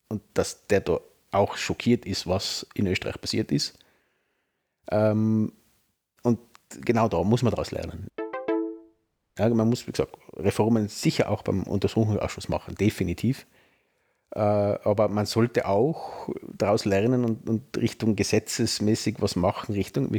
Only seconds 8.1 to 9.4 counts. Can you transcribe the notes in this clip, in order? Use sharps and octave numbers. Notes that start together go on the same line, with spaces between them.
E4 A4
G4 C5
E4 A4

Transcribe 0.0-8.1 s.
Und dass der da auch schockiert ist, was in Österreich passiert ist. Ähm, und genau da muss man daraus lernen.